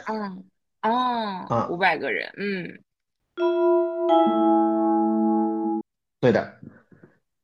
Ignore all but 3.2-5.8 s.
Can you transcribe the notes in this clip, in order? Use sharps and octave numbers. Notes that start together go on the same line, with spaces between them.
F4 E5 B5
E4 E5 G#5
A3